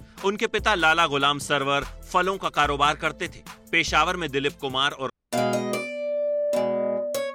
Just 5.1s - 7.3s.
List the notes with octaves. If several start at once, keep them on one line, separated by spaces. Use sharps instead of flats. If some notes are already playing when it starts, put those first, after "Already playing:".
B2 G#3 F5
D#5
D5
B2 G#3
C#5